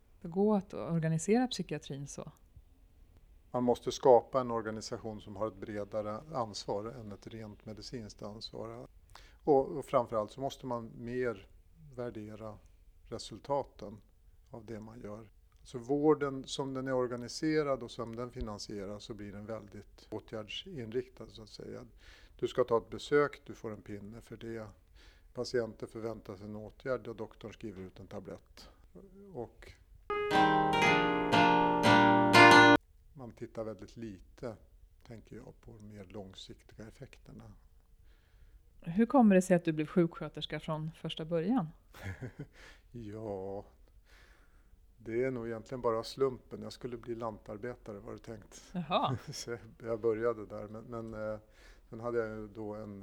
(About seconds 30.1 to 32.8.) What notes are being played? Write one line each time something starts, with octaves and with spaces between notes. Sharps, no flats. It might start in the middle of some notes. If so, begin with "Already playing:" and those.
Already playing: G#4
D#3 G3 C4
A#4
C3 F3 A#3 D4 G#4
C3 F3 A#3 D4
A#2 G3 A#3 D4
A#2 G3 A#3 D4 F4
D4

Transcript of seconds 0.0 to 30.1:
gå att organisera psykiatrin så? Man måste skapa en organisation som har ett bredare ansvar än ett rent medicinskt ansvar. Och, och framförallt så måste man mer värdera resultaten av det man gör. Så vården som den är organiserad och som den finansieras så blir den väldigt åtgärdsinriktad så att säga. Du ska ta ett besök, du får en pinne för det. Patienter förväntar sig en åtgärd och doktorn skriver ut en tablett. Och